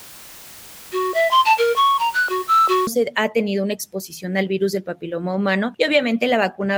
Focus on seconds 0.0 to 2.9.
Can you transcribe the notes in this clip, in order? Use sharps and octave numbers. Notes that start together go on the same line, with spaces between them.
F#4
E5
C6
A5
A#4
C#6
A#5
F#6
F#4
E6
F#4